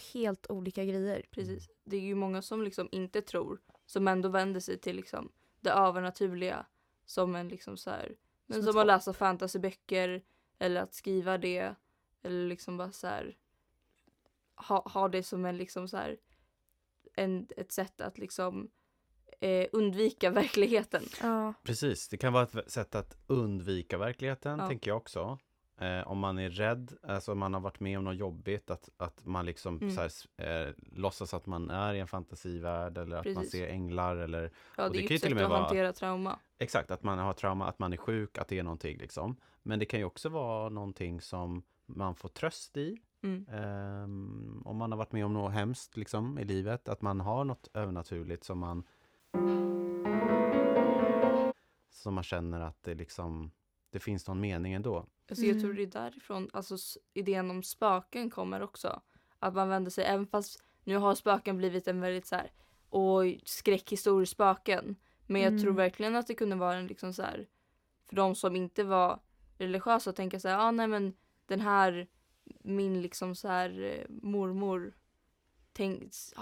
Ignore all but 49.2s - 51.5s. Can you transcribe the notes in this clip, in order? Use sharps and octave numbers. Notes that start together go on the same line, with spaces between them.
F3 G3
G#3
A3
A#3
A3 B3
B3 C#4
A#3 C4
A3 B3
A#3 C4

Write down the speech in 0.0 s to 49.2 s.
helt olika grejer. Precis. Det är ju många som liksom inte tror som ändå vänder sig till liksom det övernaturliga som en liksom så här men Som som, att läsa fantasyböcker eller att skriva det eller liksom bara så här ha, ha det som en liksom så här en, ett sätt att liksom eh, undvika verkligheten. Ja, Precis, det kan vara ett sätt att undvika verkligheten, Ja. tänker jag också. Eh, om man är rädd, alltså om man har varit med om något jobbigt, att, att man liksom Mm. så här, eh, låtsas att man är i en fantasivärld eller att man Precis. ser änglar eller Ja, Och det, det är kan ju ett till och sätt med att vara- hantera trauma. Exakt, att man har trauma, att man är sjuk, att det är någonting liksom. Men det kan ju också vara någonting som man får tröst i. Mm. Ehm, om man har varit med om något hemskt liksom, i livet, att man har något övernaturligt som man,